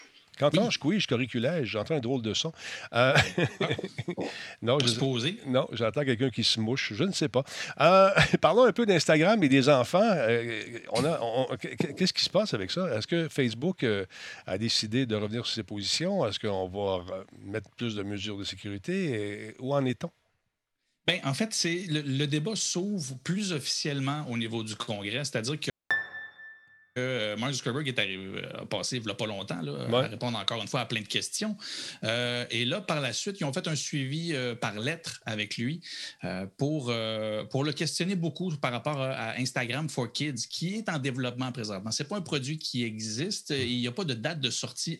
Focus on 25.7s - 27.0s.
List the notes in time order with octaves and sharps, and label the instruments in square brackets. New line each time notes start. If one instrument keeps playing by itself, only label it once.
[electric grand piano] A6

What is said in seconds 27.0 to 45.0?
euh, Mark Zuckerberg est arrivé, euh, passé il n'y a pas longtemps là, à répondre encore une fois à plein de questions. Euh, et là, par la suite, ils ont fait un suivi par lettre avec lui pour, pour le questionner beaucoup par rapport à Instagram for Kids, qui est en développement présentement. Ce n'est pas un produit qui existe, il n'y a pas de date de sortie